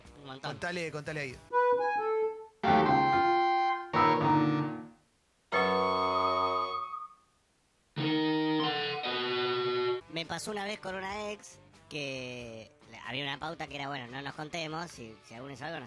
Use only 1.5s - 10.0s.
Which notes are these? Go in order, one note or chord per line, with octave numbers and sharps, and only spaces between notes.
B4
G#5
A4
D#2 F#3 A3 G4 F5
C#2 G5 C6
F4
A#2 D#3 A#4 B4 C#5 E6
A#2 D3 D#3 A#5
F#2 F#3 B4 F#5 C#6 D#6
D#3 D#4
F#5 C6
F#4 D#5